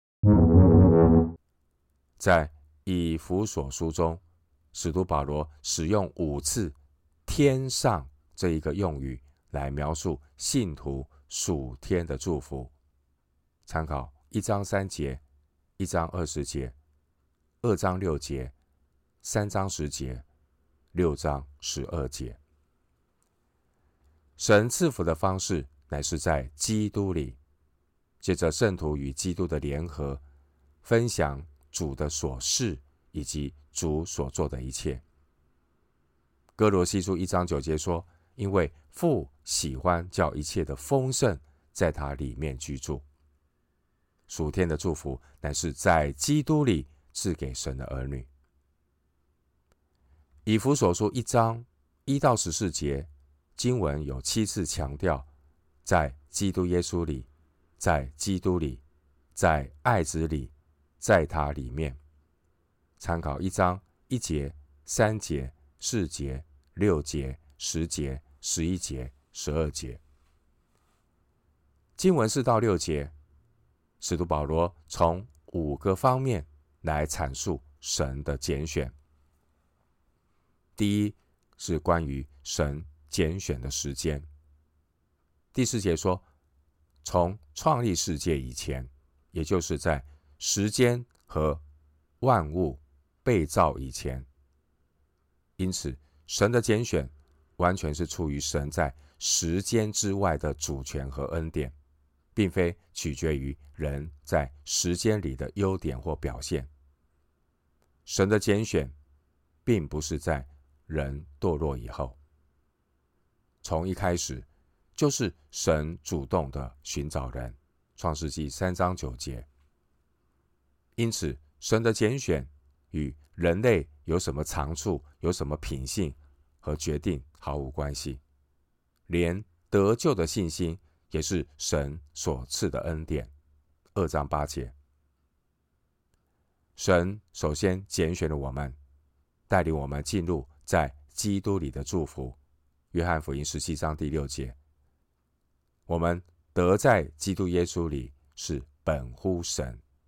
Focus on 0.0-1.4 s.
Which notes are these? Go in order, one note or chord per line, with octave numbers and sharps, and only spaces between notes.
G#2
E2
E2
F#2
E2
F#2
E2
E2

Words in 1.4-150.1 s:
在以弗所书中，使徒保罗使用五次“天上”这一个用语来描述信徒属天的祝福。参考一章三节、一章二十节、二章六节、三章十节、六章十二节。神赐福的方式乃是在基督里，借着圣徒与基督的联合，分享主的所事以及主所做的一切。哥罗西书一章九节说：“因为父喜欢叫一切的丰盛在他里面居住。”属天的祝福乃是在基督里赐给神的儿女。以弗所书一章一到十四节。经文有七次强调，在基督耶稣里，在基督里，在爱子里，在他里面。参考一章一节、三节、四节、六节、十节、十一节、十二节。经文四到六节，使徒保罗从五个方面来阐述神的拣选。第一是关于神。拣选的时间，第四节说，从创立世界以前，也就是在时间和万物被造以前，因此神的拣选完全是出于神在时间之外的主权和恩典，并非取决于人在时间里的优点或表现。神的拣选并不是在人堕落以后。从一开始，就是神主动的寻找人，《创世记》三章九节。因此，神的拣选与人类有什么长处、有什么品性和决定毫无关系，连得救的信心也是神所赐的恩典。二章八节，神首先拣选了我们，带领我们进入在基督里的祝福。约翰福音十七章第六节，我们得在基督耶稣里是本乎神。